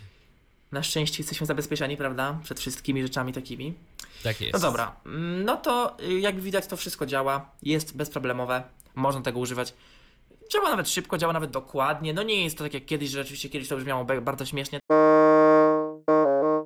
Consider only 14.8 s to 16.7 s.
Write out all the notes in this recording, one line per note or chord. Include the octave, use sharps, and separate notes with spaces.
D#3
D#3
C#3
D#3